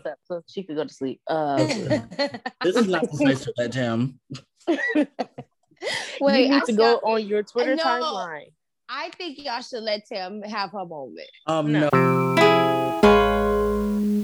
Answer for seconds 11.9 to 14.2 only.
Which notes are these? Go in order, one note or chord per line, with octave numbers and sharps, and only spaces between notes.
C3 F3 E6 D7
E4 G#4
A1 G#3 B4 C#5 F5 G#5 C6